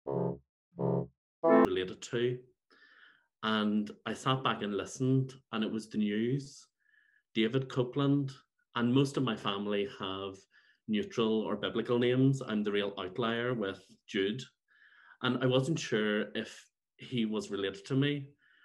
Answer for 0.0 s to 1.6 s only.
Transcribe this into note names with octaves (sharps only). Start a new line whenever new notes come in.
C#2 C3 F3
C#2 C3 F3
E3 A3 C4 F4 A4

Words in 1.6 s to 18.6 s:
related to. And I sat back and listened, and it was the news. David Copeland, and most of my family have neutral or biblical names. I'm the real outlier with Jude. And I wasn't sure if he was related to me.